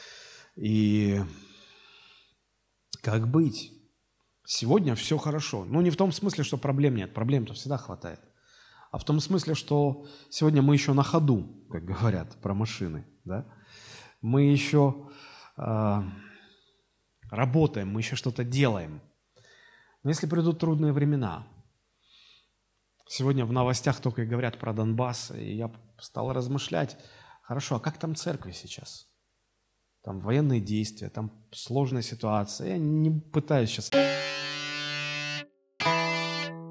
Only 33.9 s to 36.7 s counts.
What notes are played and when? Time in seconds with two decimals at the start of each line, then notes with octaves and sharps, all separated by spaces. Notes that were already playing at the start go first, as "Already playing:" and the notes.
33.93 D3 C#4 G4
35.81 E3 D4 G#4